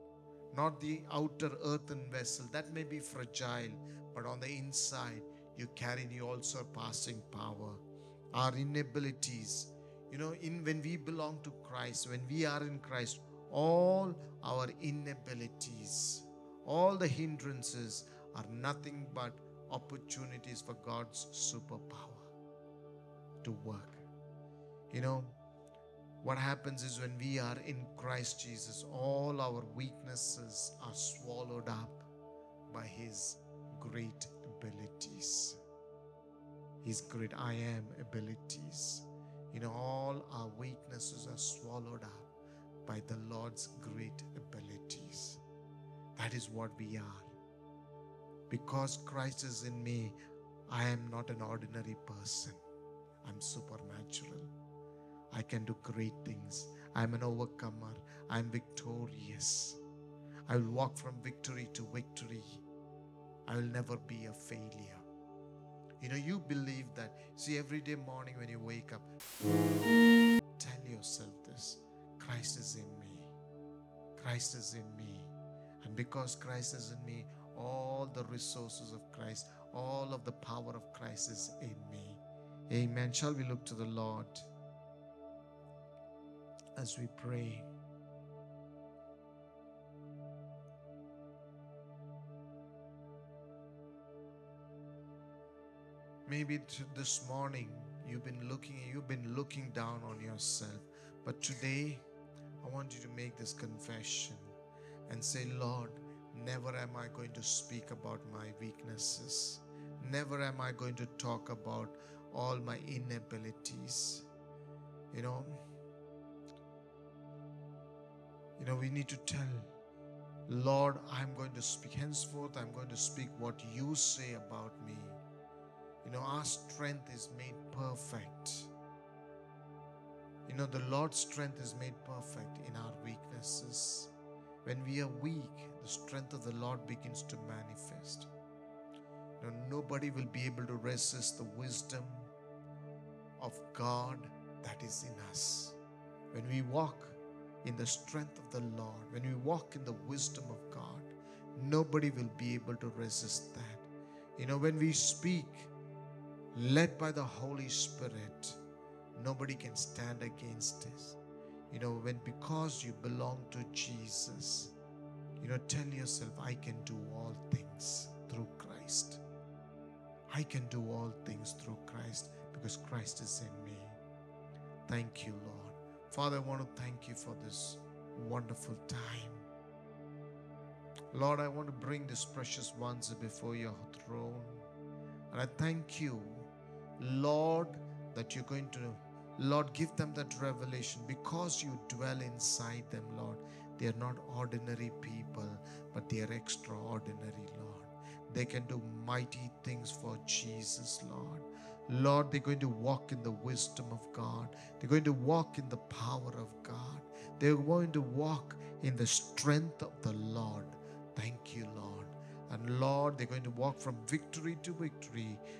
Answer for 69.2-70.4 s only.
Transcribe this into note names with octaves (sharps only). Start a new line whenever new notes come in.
G#2 E3
A#3 A#4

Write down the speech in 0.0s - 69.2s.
not the outer earthen vessel. That may be fragile, but on the inside, you carry the all surpassing power. Our inabilities, you know, in when we belong to Christ, when we are in Christ, all our inabilities, all the hindrances are nothing but opportunities for God's superpower to work. You know, what happens is when we are in Christ Jesus, all our weaknesses are swallowed up by His great abilities. His great I am abilities. You know, all our weaknesses are swallowed up by the Lord's great abilities. That is what we are. Because Christ is in me, I am not an ordinary person. I'm supernatural. I can do great things. I'm an overcomer. I'm victorious. I will walk from victory to victory. I will never be a failure. You know, you believe that. See, every day morning when you wake up,